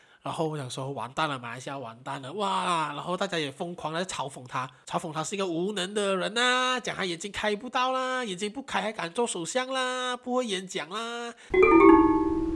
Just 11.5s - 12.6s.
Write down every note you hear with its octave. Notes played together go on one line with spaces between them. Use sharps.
F#4
A4
E4
G4
D#4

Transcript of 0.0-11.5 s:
然后我想说，完蛋了，马来西亚完蛋了，哇！然后大家也疯狂的嘲讽他，嘲讽他是一个无能的人呐，讲他眼睛开不到啦，眼睛不开还敢做首相啦，不会演讲啦，